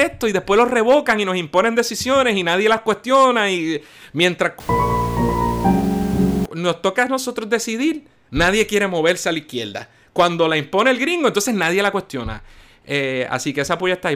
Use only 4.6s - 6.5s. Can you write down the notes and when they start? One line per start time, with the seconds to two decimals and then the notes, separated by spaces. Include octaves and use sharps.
4.69 A#1 A#2 A#3 B5
4.79 C#6
4.90 B5
5.17 A#1 A#2 A#3 A#5
5.29 B5
5.41 A#5
5.64 C#2 C#3 F#3 G5
6.12 C#2 C#3 F#3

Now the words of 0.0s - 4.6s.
esto y después los revocan y nos imponen decisiones y nadie las cuestiona y mientras